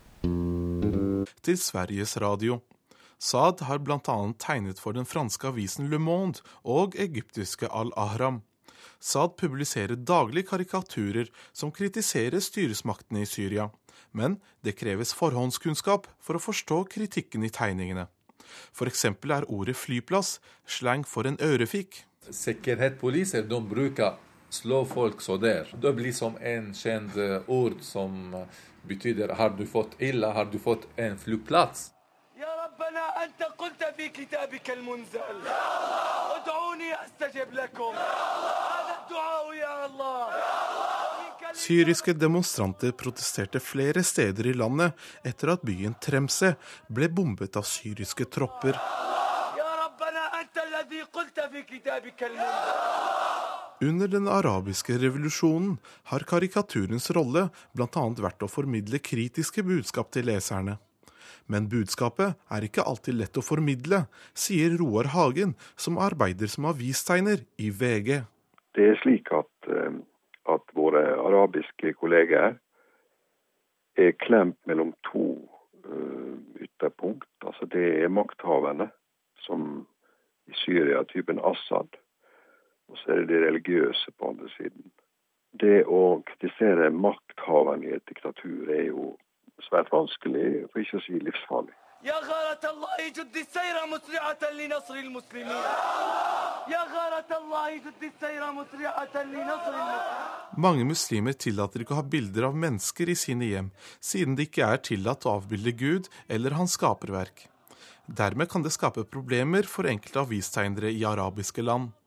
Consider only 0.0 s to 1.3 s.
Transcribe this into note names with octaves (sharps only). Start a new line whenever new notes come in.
F2
G#2
G2